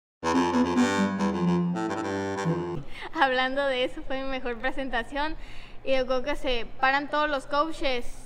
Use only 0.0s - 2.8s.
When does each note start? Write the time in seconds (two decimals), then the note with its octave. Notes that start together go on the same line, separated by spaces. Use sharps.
0.24 E2
0.33 F2 C4
0.52 E2 B3
0.64 F2
0.76 G2 B3
0.97 G3
1.18 E2 G3
1.32 F2
1.40 F3
1.46 F2
1.74 A2
1.89 G2
1.96 A2
2.03 G2
2.37 G2
2.45 F2 E3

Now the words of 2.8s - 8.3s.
Sí, hablando de eso, fue mi mejor presentación. Y recuerdo que se paran todos los coaches